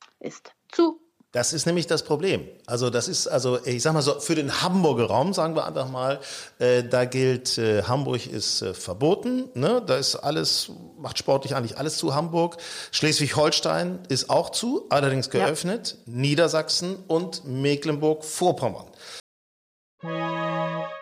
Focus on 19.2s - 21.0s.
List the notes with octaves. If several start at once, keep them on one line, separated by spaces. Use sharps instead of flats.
E3 C#5 D#5 G#5 B5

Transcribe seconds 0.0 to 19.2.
ist zu. Das ist nämlich das Problem. Also das ist also, ich sag mal so, für den Hamburger Raum sagen wir einfach mal, äh, da gilt, äh, Hamburg ist äh, verboten. Ne? Da ist alles, macht sportlich eigentlich alles zu Hamburg. Schleswig-Holstein ist auch zu, allerdings geöffnet. Ja. Niedersachsen und Mecklenburg-Vorpommern.